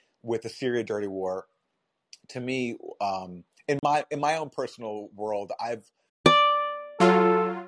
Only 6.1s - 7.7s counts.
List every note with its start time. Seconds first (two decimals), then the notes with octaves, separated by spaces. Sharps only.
6.26 D5
7.00 F#3 F4 A4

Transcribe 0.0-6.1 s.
with the Syria dirty war to me, um, in my in my own personal world, I've